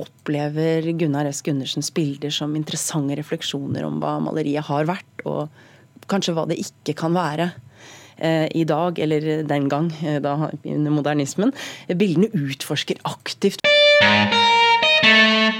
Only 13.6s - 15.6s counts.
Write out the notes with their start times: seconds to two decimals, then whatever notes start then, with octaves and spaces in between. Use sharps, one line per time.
13.65 D5
14.01 G#2
14.32 A#4
14.83 D#5
15.03 A3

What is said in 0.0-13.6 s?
opplever Gunnar S. Gundersens bilder som interessante refleksjoner om hva maleriet har vært, og kanskje hva det ikke kan være. Eh, i dag, eller den gang, eh, da under modernismen. Bildene utforsker aktivt